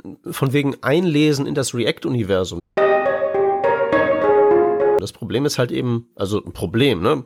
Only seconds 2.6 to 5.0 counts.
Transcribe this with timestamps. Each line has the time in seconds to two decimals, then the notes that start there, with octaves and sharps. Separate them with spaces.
2.77 G4 D#5
3.06 C#5
3.34 G4
3.64 A#4 C#5
3.93 D#4 C#5
4.22 G#4 C#5
4.51 F4
4.80 G#4 C#5